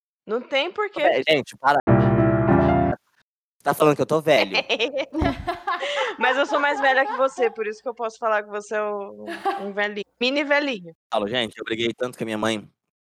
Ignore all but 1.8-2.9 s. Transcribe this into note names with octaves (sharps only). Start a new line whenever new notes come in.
C2 A#2 G3 E4
F4
E4
E2 C#3 G3 F4
E5
F5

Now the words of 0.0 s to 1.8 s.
Não tem porquê. É, gente, para.